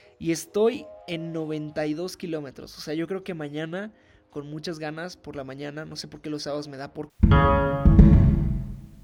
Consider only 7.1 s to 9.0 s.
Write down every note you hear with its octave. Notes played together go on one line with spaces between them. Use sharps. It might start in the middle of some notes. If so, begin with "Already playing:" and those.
E3
C#3
E3
C#3
C3